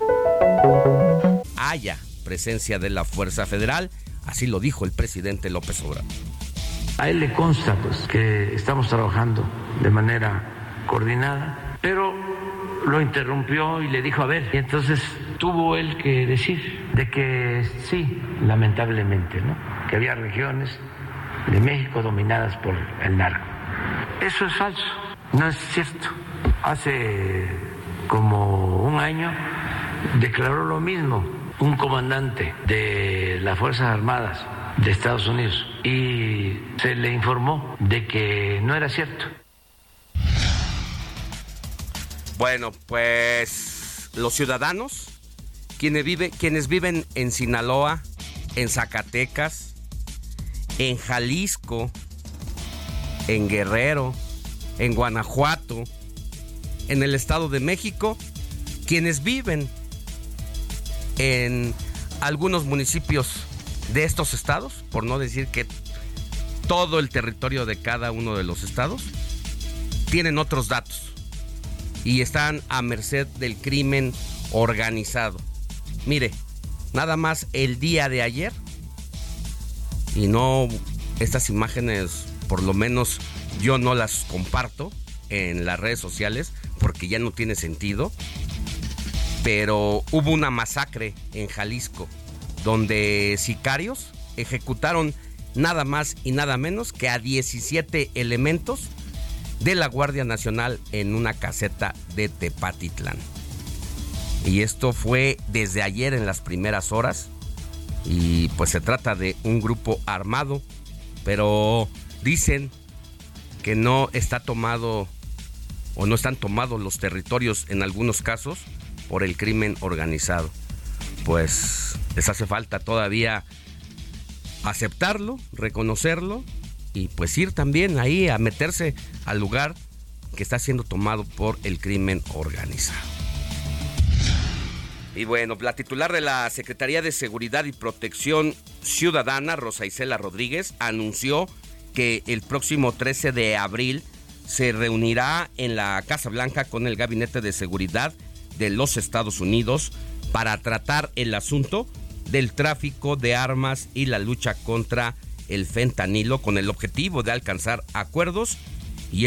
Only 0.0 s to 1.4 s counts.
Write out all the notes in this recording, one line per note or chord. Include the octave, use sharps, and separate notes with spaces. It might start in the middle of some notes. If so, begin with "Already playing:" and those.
Already playing: A4
B4
E5
F#3 E5
F#5
C#3
B4
C#5
C#3
B4
F#3 C#5
E3 B4
F#3